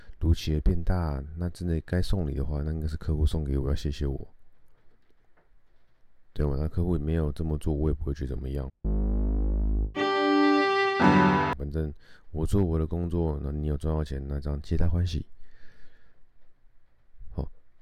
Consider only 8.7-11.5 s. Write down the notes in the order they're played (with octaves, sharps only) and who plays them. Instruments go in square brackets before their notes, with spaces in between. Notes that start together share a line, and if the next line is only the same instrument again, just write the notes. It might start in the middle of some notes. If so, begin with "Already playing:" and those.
[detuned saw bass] G#1
[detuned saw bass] D4 [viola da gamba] G4
[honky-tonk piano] E2 G2 D3 [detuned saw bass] F#3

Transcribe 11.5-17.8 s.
反正我做我的工作，那你有赚到钱，那这样皆大欢喜。好，